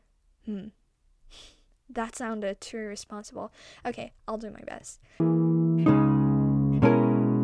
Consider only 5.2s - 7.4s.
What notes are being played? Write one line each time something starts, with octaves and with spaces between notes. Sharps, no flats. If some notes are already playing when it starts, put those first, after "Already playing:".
Already playing: E3 A#3 E4 G#4 B4
C#2 C#3 G#3 D#4
B2 G#3 C#4 E4 A#4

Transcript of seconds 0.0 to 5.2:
Hmm. that sounded too irresponsible. Okay, I'll do my best.